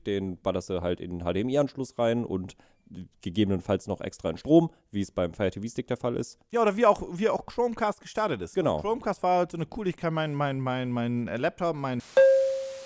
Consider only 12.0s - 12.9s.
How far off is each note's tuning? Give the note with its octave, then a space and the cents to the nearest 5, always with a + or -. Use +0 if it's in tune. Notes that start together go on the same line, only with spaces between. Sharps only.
C5 +40